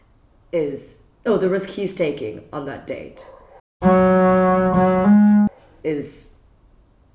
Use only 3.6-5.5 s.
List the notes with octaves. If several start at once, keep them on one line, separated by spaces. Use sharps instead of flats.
F#3
F#3
G#3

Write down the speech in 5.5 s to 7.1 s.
is